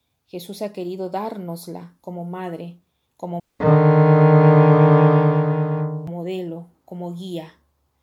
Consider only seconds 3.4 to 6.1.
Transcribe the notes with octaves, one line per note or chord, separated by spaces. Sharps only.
D3 D#3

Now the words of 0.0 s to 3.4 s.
Jesús ha querido dárnosla como madre, como